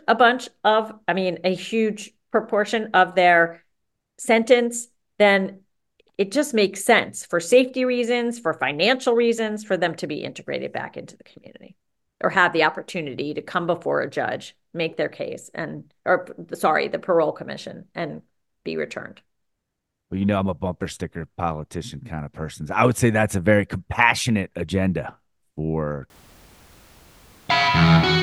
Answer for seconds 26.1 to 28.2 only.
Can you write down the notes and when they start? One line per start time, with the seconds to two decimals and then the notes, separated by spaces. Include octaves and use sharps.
27.50 F5 B5
27.75 E2
28.04 F#4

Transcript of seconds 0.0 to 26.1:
a bunch of, I mean, a huge proportion of their sentence, then it just makes sense for safety reasons, for financial reasons, for them to be integrated back into the community or have the opportunity to come before a judge, make their case, and, or sorry, the parole commission and be returned. Well, you know, I'm a bumper sticker politician kind of person. I would say that's a very compassionate agenda for